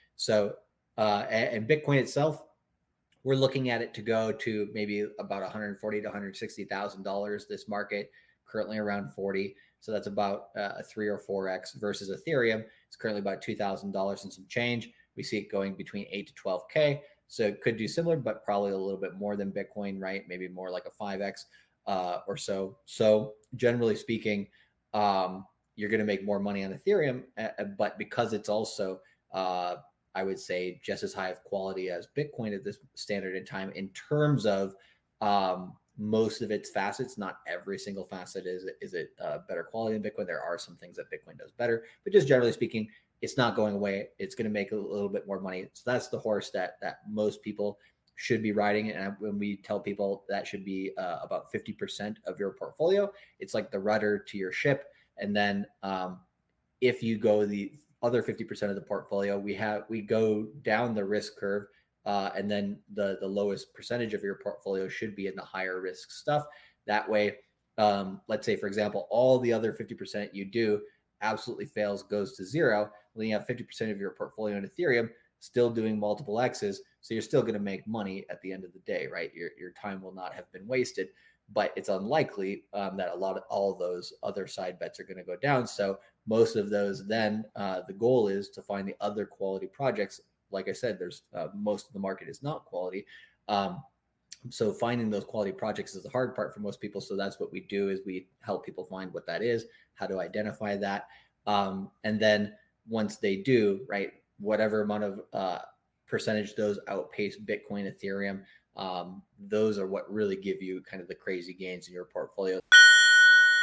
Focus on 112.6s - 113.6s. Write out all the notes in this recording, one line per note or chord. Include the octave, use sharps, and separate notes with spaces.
F#6 A#6 G7